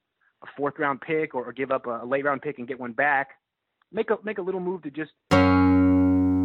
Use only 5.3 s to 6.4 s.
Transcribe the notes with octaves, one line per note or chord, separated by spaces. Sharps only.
F#2 C#4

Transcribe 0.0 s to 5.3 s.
a fourth round pick or, or give up a, a late round pick and get one back. Make a make a little move to just